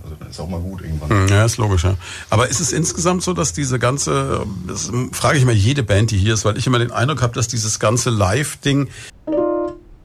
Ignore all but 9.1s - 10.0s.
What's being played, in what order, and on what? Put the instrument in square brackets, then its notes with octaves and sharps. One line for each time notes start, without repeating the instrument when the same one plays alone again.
[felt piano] D#4
D5
F4